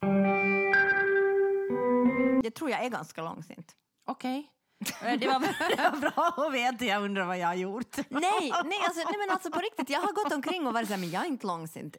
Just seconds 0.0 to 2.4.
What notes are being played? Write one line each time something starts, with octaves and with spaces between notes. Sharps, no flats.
G3
G4
G6
G4
B3
C4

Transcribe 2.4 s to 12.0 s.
Jag tror jag är ganska långsint. Okej. Eh, Det, var, det var bra att veta, jag undrar vad jag har gjort. Nej, nej, alltså, nej men alltså på riktigt, jag har gått omkring och varit så här, men jag är inte långsint.